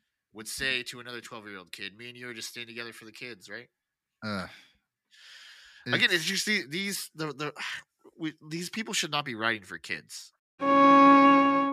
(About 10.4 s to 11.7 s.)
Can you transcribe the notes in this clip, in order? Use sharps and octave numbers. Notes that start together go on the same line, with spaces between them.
C#4 C#5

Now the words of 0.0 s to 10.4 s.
would say to another twelve year old kid, "Me and you are just staying together for the kids, right?" uh, Again, it's- just the, these the the we, these people should not be writing for kids.